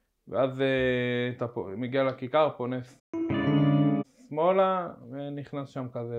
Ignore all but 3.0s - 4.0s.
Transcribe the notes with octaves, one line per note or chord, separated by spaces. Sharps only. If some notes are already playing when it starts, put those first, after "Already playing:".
E4
C#3 G#3 D5
D3 D4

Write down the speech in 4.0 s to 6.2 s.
שמאלה, ונכנס שם כזה.